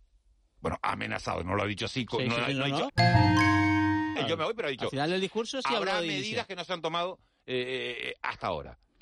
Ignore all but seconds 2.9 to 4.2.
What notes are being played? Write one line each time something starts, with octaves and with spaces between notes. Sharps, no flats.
A#2 F3 F5 G#6
G2 D#4
C6 G#6 C#7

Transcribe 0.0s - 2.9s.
Bueno, amenazado, no lo ha dicho así, Sí, no, sí, no dicho, no.